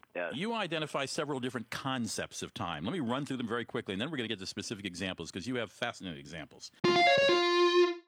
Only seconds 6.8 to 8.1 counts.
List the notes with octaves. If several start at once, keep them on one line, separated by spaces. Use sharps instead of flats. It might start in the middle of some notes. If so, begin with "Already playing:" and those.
F4
F5
C#5
C#5
F4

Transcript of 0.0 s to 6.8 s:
Yes. You identify several different concepts of time. Let me run through them very quickly, and then we're going to get to specific examples because you have fascinating examples.